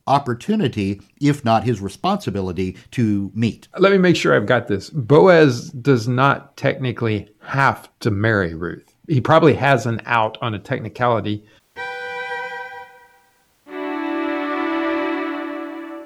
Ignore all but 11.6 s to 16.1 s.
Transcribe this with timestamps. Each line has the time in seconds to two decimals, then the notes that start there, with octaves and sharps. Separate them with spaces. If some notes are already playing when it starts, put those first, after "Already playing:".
11.77 B4 G5
13.70 D4 E4 F#4 D5